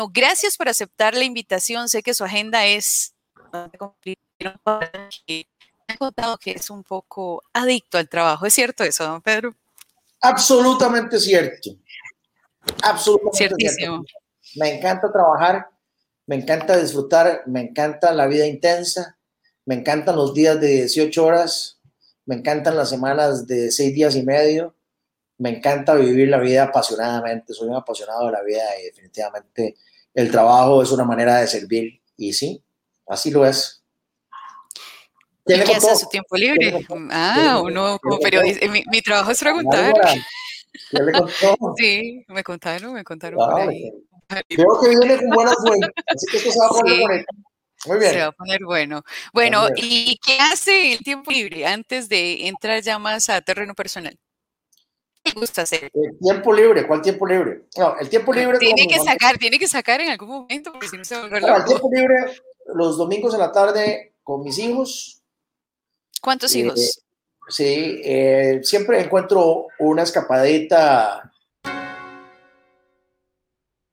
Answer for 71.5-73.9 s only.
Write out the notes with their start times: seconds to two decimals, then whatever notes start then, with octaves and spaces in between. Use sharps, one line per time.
71.64 C#4 F#4 C5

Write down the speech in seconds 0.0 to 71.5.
Gracias por aceptar la invitación. Sé que su agenda es. Me ha contado que es un poco adicto al trabajo. ¿Es cierto eso, don Pedro? Absolutamente cierto. Absolutamente Ciertísimo. Me encanta trabajar me encanta disfrutar, me encanta la vida intensa, me encantan los días de 18 horas, me encantan las semanas de 6 días y medio, me encanta vivir la vida apasionadamente, soy un apasionado de la vida y definitivamente el trabajo es una manera de servir y sí, así lo es. ¿Qué hace su tiempo libre? Ah, uno como periodista, mi, trabajo es preguntar. Sí, me contaron, me contaron por ahí. Creo que viene con buena fuente, así que esto se va a poner bonito. Muy bien. Se va a poner bueno. Bueno, ¿y qué hace el tiempo libre antes de entrar ya más a terreno personal? ¿Qué gusta hacer? El tiempo libre, ¿cuál tiempo libre? No, el tiempo libre. Tiene que sacar, tiene que sacar en algún momento, porque si no se va a no, El tiempo libre, los domingos en la tarde con mis hijos. ¿Cuántos eh, hijos? sí, eh, siempre encuentro una escapadita,